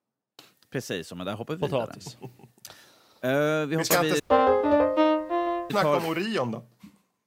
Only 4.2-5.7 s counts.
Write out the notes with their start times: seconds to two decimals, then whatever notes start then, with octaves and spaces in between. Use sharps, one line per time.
4.30 C4 A#4 D5
4.47 G#4 C5
4.64 D4 D#5
4.71 D5
4.80 C5 D#5
4.97 D#4
5.30 F4